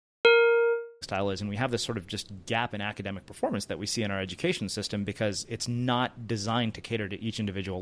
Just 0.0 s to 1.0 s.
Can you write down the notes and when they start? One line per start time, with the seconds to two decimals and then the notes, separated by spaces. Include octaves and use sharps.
0.25 A#4